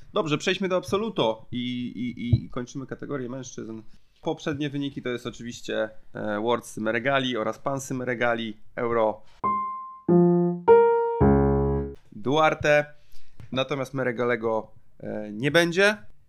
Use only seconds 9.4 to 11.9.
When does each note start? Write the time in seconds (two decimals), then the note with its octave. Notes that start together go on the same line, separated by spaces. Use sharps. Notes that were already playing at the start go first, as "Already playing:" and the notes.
9.44 C6
10.08 F3
10.68 A#4
11.21 C#2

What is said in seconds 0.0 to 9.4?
Dobrze, przejdźmy do Absoluto i, i, i kończymy kategorię mężczyzn. Poprzednie wyniki to jest oczywiście e, Worlds Meregali oraz Pansy Meregali, Euro